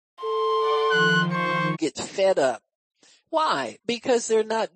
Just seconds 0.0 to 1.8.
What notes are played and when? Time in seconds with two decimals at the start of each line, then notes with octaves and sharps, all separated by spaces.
0.24 A4 C6
0.58 D5 F#5 D6
0.91 D#3 F3 F#6
1.32 C5 C#6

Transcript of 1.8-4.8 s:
get fed up why? Because they're not